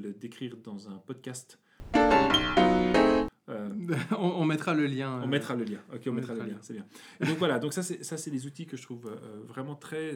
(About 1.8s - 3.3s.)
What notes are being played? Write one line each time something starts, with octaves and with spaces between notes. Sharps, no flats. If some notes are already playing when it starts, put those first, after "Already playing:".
A#3 D4 A4
C2 G#2 C#4 A5
B1 G7
F#3 B3 D#4 F4
A3 C4 D#4 G#4